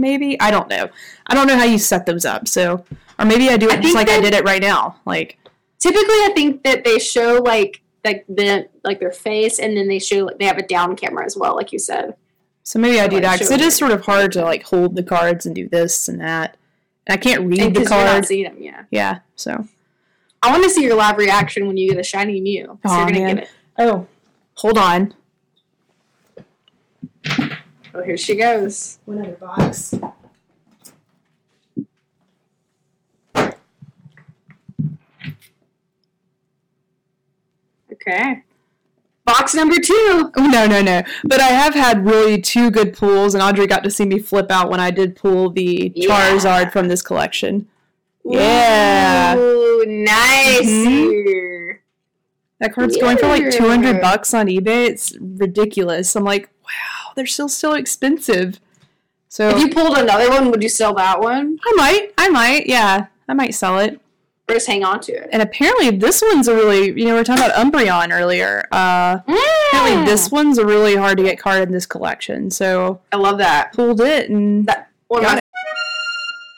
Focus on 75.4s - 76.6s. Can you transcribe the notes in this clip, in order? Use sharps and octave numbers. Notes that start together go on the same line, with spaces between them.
F#5
D#5
F6